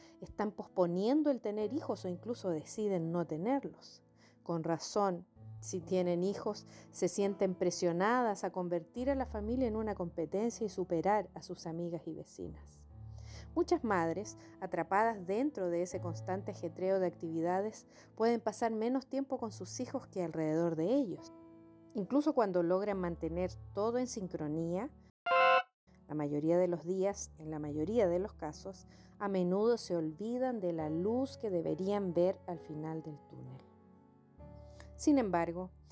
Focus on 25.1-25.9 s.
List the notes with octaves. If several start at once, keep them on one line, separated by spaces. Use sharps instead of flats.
C5 F5 F#5 E6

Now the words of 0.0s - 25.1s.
están posponiendo el tener hijos o incluso deciden no tenerlos. Con razón, si tienen hijos, se sienten presionadas a convertir a la familia en una competencia y superar a sus amigas y vecinas. Muchas madres, atrapadas dentro de ese constante ajetreo de actividades, pueden pasar menos tiempo con sus hijos que alrededor de ellos. Incluso cuando logran mantener todo en sincronía,